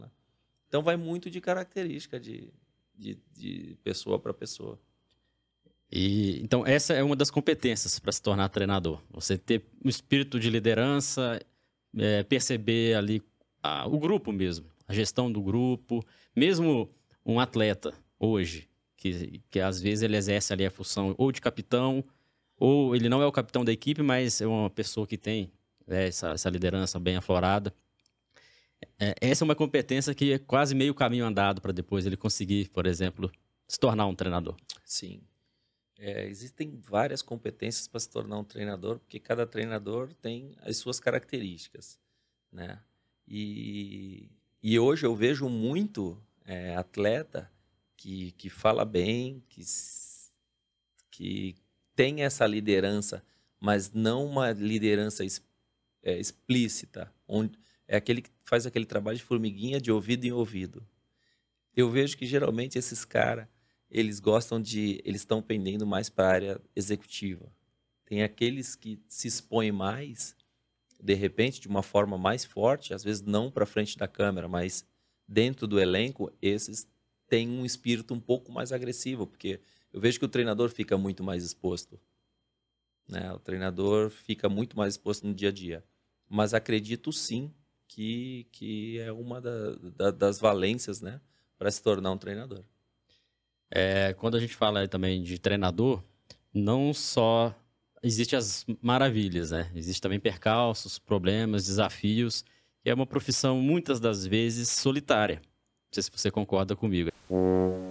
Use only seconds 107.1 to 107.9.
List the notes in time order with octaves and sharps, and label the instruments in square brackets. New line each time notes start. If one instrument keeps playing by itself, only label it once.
[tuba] F#2